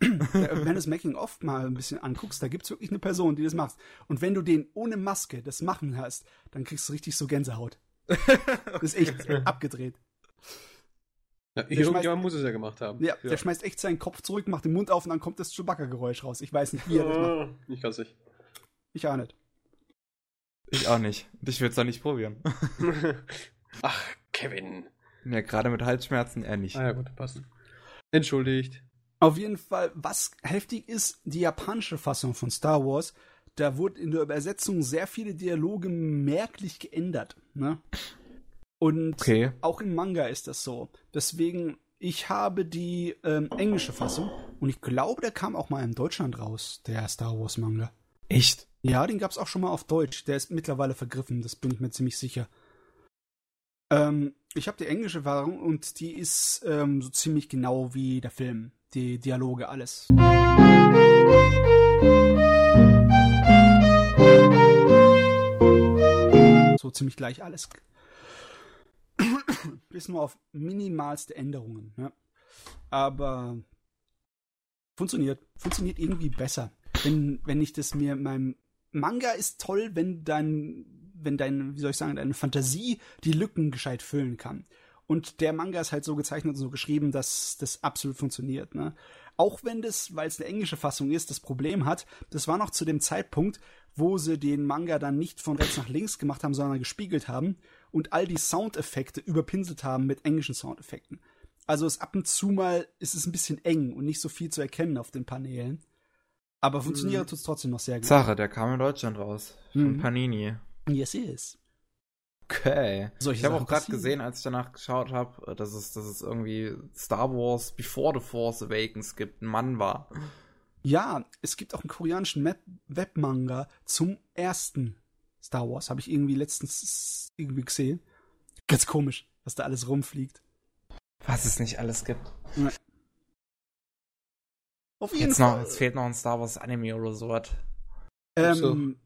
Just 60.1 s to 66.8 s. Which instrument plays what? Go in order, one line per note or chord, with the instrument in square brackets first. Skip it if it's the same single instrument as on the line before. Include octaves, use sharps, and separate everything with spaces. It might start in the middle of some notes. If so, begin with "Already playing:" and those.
Already playing: [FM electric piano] C2 A#2 F3 C4
[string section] F4
[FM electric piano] C3 D#3 G3 C4 F4 [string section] G#4
[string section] A#4
[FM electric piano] G1 G2 D3 [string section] C5
[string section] A#4
[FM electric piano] D2 D3 G#3 D4 [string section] C5
[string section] D#5
[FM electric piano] C2 A#2 G3 A#3
[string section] G5
[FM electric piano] A#1 A#2 G#3 [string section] F5
[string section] D#5
[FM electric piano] C3 D#3 G3 D4 G4 [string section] C5
[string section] A#4
[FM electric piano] G#2 F3 A#3 [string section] C5
[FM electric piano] F2 D#3 A#3 F4 A#4 [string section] C5
[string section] D#5
[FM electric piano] C3 D#3 A#3 F4 G#4 [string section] F5